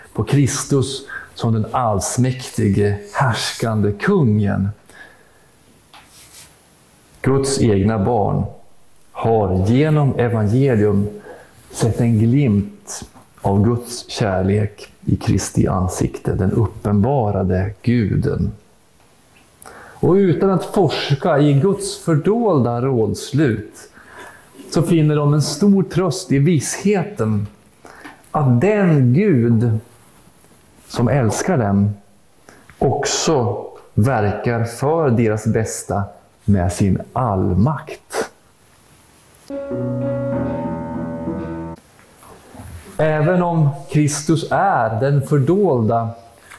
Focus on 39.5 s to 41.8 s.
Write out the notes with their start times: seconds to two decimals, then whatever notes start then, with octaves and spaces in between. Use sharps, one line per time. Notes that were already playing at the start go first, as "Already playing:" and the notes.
Already playing: C#4
39.71 B2
40.01 C#4
40.32 E2
40.64 E2
40.94 E2
41.27 E3